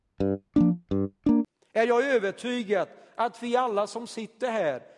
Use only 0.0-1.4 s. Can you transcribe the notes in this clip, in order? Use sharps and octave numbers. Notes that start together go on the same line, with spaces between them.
G2
F3 A#3 D4
G2
A#3 D4